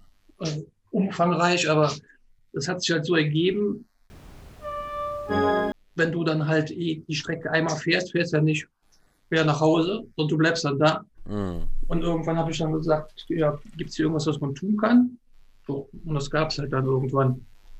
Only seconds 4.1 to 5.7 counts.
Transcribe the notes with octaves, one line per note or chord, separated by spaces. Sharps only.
D5
F#2 G#3 G#4 G#6